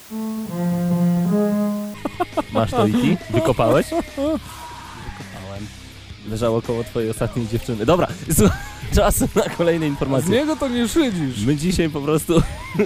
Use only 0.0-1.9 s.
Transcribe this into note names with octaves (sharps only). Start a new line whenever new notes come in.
A3
F3
F3
G#3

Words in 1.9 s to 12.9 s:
Masz to E.T.? Wykopałeś? Leżało koło twojej ostatniej dziewczyny. Dobra, słuchaj, czas na kolejne Z informacje. niego to nie szydzisz. My dzisiaj po prostu